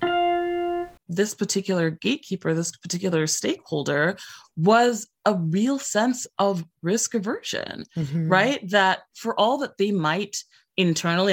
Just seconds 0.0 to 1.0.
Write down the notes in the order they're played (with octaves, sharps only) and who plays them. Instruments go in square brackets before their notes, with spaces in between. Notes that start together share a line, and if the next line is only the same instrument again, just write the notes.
[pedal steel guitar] F4 F5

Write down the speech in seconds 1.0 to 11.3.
this particular gatekeeper, this particular stakeholder, was a real sense of risk aversion, mm-hmm. right? That for all that they might internally